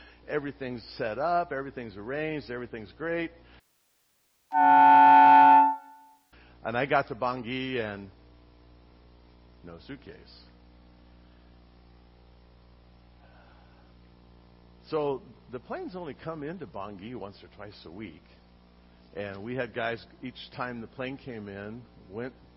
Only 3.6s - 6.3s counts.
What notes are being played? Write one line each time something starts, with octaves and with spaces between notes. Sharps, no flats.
C#4 F#5 A5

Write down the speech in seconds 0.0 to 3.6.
Everything's set up, everything's arranged, everything's great.